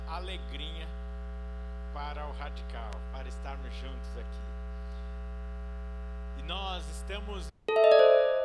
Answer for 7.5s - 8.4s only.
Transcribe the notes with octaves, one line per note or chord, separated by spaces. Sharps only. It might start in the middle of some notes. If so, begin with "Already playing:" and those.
A4
E5
D#5
D5
C5